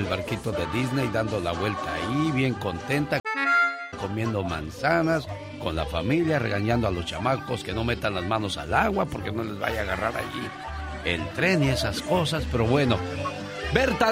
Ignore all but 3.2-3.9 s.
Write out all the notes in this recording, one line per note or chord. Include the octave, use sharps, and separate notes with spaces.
A4
C#4
F5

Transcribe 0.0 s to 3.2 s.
el barquito de Disney dando la vuelta ahí, bien contenta,